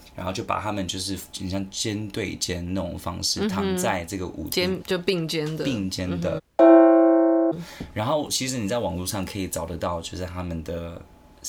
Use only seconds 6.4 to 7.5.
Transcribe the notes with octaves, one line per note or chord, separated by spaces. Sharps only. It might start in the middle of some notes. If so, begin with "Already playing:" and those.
E4 C5 C#5 E5 G5